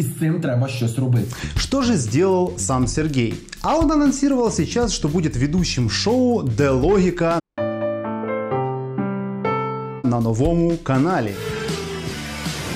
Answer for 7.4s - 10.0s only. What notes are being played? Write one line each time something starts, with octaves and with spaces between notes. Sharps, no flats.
A2 D5
D5
A3
A4
C5
C3 G4
G3
C3 A4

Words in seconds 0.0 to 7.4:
з цим треба щось робити. Что же сделал сам Сергей? А он анонсировал сейчас, что будет ведущим шоу «Де логика»